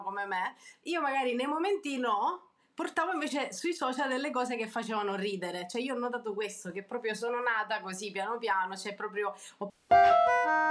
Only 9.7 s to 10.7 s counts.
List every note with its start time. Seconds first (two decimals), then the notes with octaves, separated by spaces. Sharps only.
9.91 G4 F5
10.09 E5
10.27 B4
10.45 D#4